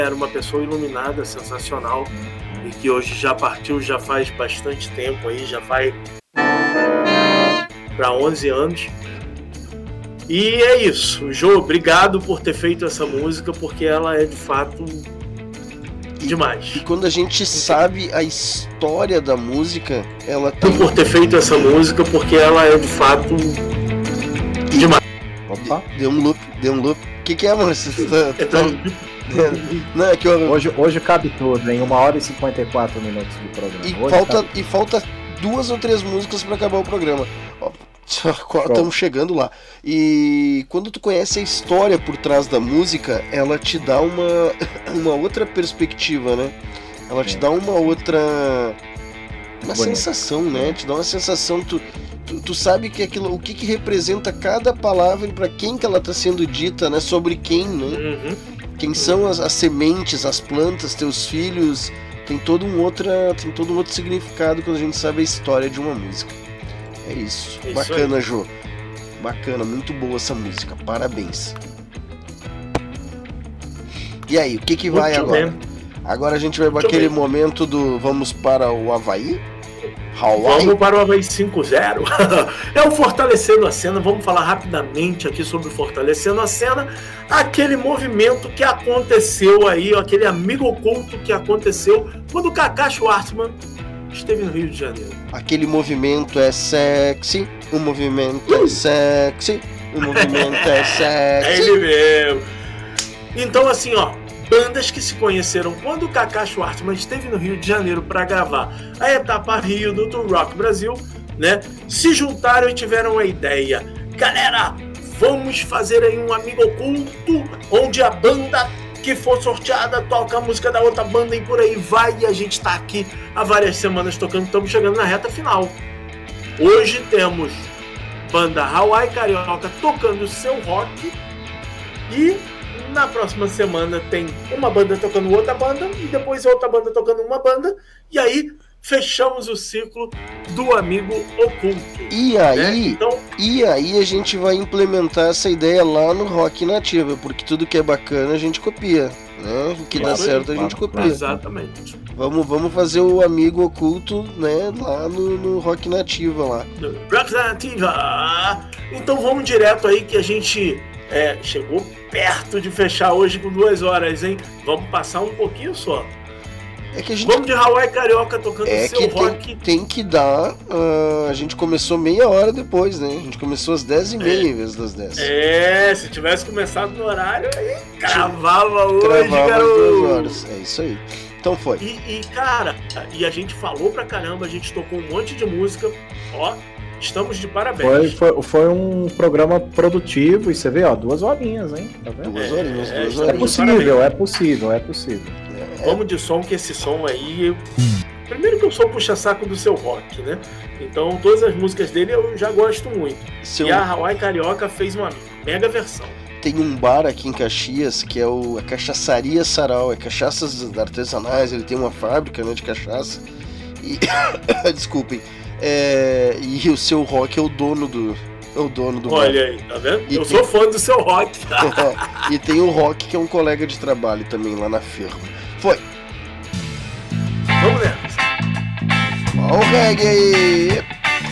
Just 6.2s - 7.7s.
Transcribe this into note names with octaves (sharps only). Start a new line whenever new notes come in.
C2 D3 E3 B3 A5
D2 A#2 D#4 B4
C#3 G3 F4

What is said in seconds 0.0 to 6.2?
Era uma pessoa iluminada, sensacional, e que hoje já partiu, já faz bastante tempo aí, já vai